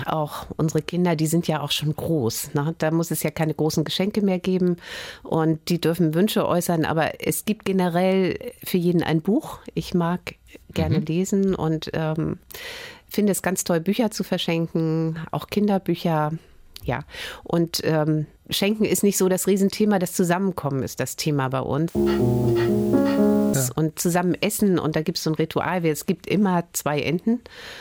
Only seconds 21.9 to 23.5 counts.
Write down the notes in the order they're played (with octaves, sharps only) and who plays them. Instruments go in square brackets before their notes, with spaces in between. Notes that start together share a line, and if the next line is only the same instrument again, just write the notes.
[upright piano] C#2
B2
A#2
G#3
C#4
G#3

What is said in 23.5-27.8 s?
Ja. Und zusammen essen, und da gibt es so ein Ritual, es gibt immer zwei Enten.